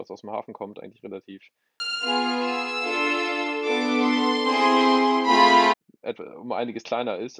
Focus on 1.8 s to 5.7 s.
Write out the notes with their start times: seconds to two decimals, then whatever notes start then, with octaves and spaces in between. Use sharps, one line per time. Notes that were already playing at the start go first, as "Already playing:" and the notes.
Already playing: F6
2.01 B3 F4 G#4
2.43 E6
2.83 D4 F4 A4
3.64 B3 D4 A4 D6
4.05 C6
4.44 C4 E4 G#4
5.26 A3 C4 F4 G#4 B5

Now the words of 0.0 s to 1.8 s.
was aus dem Hafen kommt, eigentlich relativ